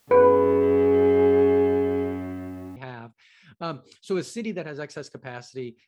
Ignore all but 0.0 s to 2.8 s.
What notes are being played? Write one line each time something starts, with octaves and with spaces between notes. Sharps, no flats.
F#2 G#4 B4